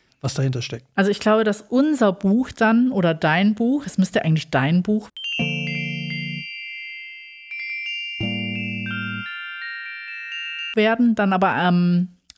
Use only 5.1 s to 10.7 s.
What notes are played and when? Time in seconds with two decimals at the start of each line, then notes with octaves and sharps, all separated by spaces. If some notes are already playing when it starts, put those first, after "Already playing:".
5.17 G7
5.24 F7
5.32 E7
5.39 D3 F3 A#3 D7
5.67 C7
5.75 D7
6.10 C7
7.51 D7
7.60 C7
7.70 D7
7.86 F7
8.20 A2 G3 A#3 F7
8.55 E7
8.86 G6
8.91 F6
9.26 A6
9.62 A#6
9.86 D7
10.08 E7
10.32 F7
10.46 E7
10.59 F7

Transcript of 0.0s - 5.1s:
was dahinter steckt. Also ich glaube, dass unser Buch dann oder dein Buch, es müsste eigentlich dein Buch